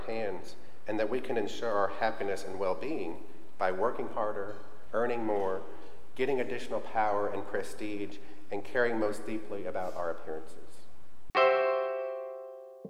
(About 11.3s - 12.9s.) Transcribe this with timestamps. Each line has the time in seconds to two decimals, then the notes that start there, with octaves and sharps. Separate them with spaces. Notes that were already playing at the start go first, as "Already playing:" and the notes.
11.35 F#4 G4 C5 E5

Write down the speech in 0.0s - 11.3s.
hands and that we can ensure our happiness and well being by working harder, earning more, getting additional power and prestige, and caring most deeply about our appearances.